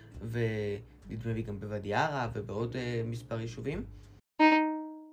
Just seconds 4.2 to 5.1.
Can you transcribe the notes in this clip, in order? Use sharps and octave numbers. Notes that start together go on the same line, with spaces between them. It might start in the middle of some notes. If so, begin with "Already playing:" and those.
D#4